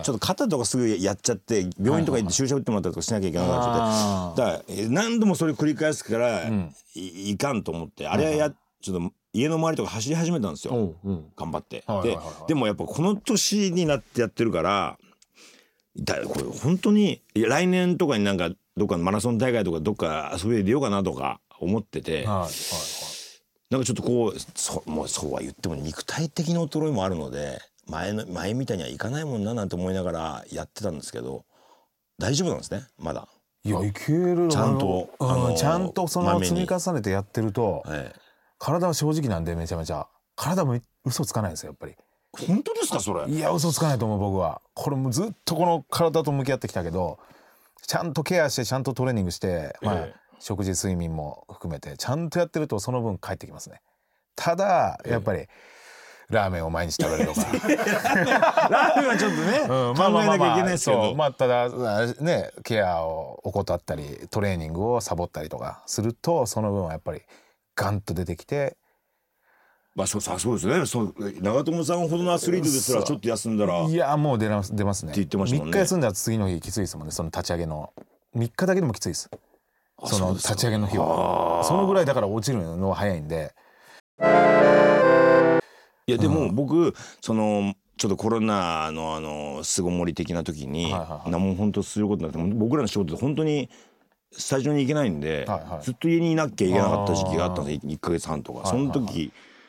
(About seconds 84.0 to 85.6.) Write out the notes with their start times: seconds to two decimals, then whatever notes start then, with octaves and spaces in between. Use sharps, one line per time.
84.21 D3 F3 G#3 E5
84.33 F5
84.44 E5
84.60 D5
84.98 C3 E3 C5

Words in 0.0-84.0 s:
ちょっと肩とかすぐやっちゃって病院とか行って注射打ってもらったりとかしなきゃいけなくなっちゃって、だからえ何度もそれ繰り返すから、いいかんと思ってあれはや、ちょっと家の周りとか走り始めたんですよ、おううん頑張って、はいはいはい。はいででもやっぱこの年になってやってるからだこれ本当に来年とかになんかどっかのマラソン大会とかどっか遊びで出ようかなとか思ってて、はいはいなんかちょっとこうそもうそうは言っても肉体的な衰えもあるので前の前みたいにはいかないもんななんて思いながらやってたんですけど大丈夫なんですねまだ。いやいけるちゃんとうんあのちゃんとその積み重ねてやってると、はい、体は正直なんでめちゃめちゃ。体も嘘つかないですよやっぱり。本当ですかそれ？いや嘘つかないと思う僕は。これもうずっとこの体と向き合ってきたけどちゃんとケアしてちゃんとトレーニングして、まあええ食事睡眠も含めてちゃんとやってるとその分返ってきますね。ただやっぱり、ラーメンを毎日食べるとか、ラーメンはちょっとね、うん考えなきゃいけないですけど、そうまあただあねケアを怠ったりトレーニングをサボったりとかするとその分はやっぱりガンと出てきて。まあそうさそうですね。そう長友さんほどのアスリートですらちょっと休んだらいやもう出ます出ますね。って言ってましたもんね。3日休んだら次の日きついですもんね。その立ち上げの。3日だけでもきついです その立ち上げの日は。そのぐらいだから落ちるのは早いんで。